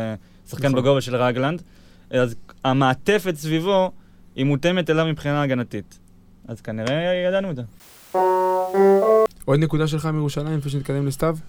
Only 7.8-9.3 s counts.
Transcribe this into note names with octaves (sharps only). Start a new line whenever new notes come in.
F#3
G3
A3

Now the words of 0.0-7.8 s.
אה, שחקן נכון. בגובה של רגלנד, אז המעטפת סביבו היא מותאמת אליו מבחינה הגנתית. אז כנראה ידענו אותה.